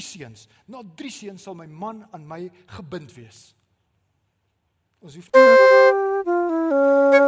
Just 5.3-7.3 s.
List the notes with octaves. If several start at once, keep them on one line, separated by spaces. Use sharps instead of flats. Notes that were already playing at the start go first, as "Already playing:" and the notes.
C4 C5
A#3
G4
G4
F4
E4
C#4
C#5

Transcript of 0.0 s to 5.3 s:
seuns, na drie seuns sal my man aan my gebind wees. Ons hoef